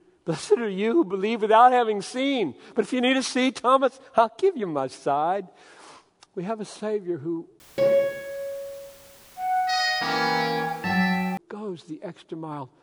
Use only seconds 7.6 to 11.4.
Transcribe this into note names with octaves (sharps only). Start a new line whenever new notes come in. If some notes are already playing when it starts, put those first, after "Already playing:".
C#5
F#5
D#5
E3 A#3 C#4 G5
F#3 E5 G5 A5